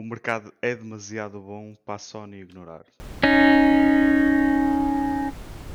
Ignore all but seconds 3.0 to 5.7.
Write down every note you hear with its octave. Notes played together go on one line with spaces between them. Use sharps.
C#4 D#4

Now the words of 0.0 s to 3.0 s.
mercado é demasiado bom para a Sony ignorar.